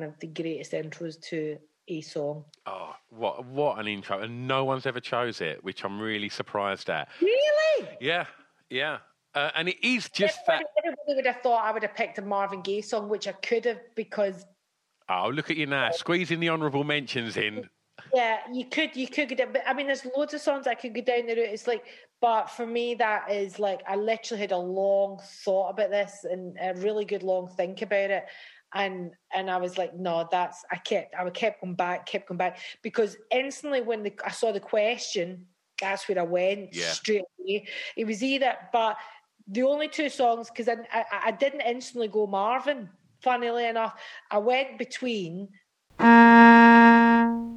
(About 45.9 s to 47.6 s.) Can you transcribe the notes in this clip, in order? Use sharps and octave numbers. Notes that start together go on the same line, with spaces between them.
A#3